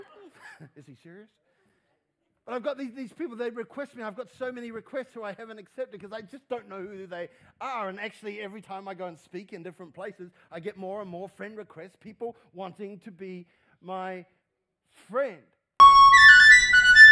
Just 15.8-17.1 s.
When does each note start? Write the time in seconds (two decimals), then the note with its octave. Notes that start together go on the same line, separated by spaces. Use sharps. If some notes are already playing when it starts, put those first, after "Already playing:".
Already playing: C#6
16.13 B6
16.17 A6
16.28 F#6
16.40 A6
16.50 B6
16.73 F#6
16.83 F#6
16.95 A6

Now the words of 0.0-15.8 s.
Is he serious? But I've got these, these people, they request me. I've got so many requests who I haven't accepted because I just don't know who they are. And actually, every time I go and speak in different places, I get more and more friend requests, people wanting to be my friend.